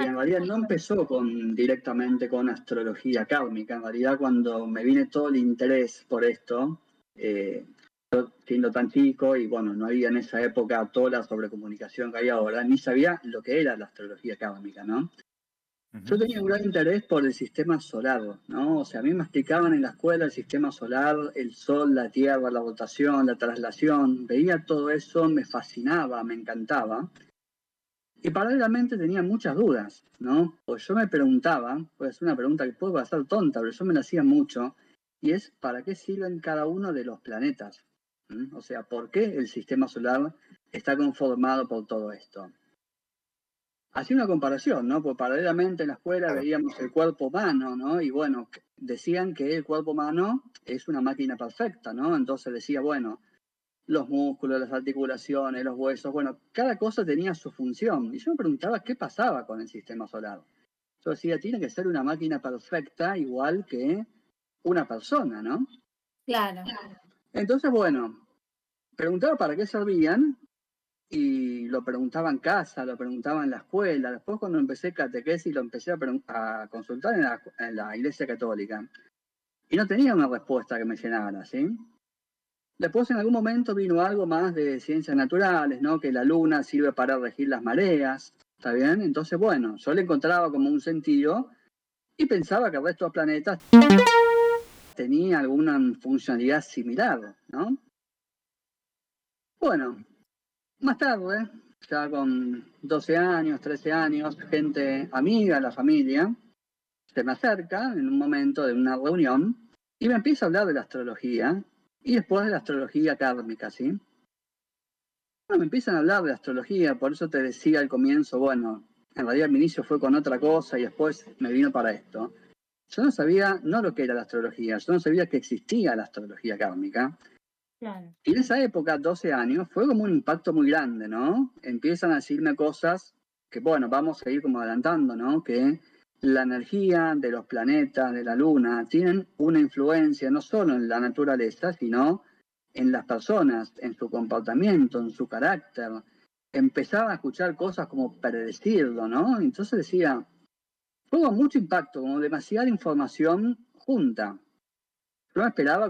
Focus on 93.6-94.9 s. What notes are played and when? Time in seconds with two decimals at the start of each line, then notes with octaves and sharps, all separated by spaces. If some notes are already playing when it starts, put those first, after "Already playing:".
93.73 A#3
93.81 D4
93.90 G3
93.98 B4
94.06 A#4